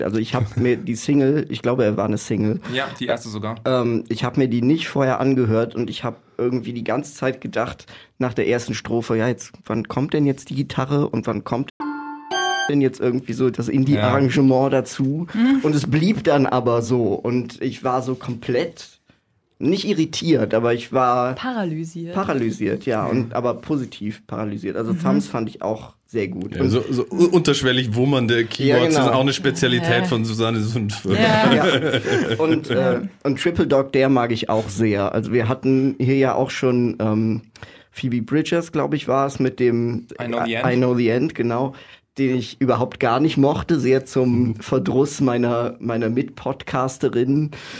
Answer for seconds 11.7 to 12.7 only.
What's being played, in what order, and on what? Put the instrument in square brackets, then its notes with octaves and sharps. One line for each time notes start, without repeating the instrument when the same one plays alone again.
[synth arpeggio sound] D4 C6 F6 [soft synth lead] A5
[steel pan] F#4 [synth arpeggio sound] E5 [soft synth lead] G5 [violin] G6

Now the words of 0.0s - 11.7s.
Also ich habe mir die Single, ich glaube, er war eine Single, Ja, die erste sogar. ähm, ich habe mir die nicht vorher angehört und ich habe irgendwie die ganze Zeit gedacht, nach der ersten Strophe, ja, jetzt, wann kommt denn jetzt die Gitarre und wann kommt